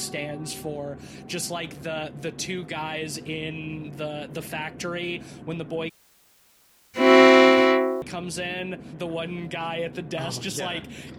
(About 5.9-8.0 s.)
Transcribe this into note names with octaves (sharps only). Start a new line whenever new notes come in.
C4 E4 F#4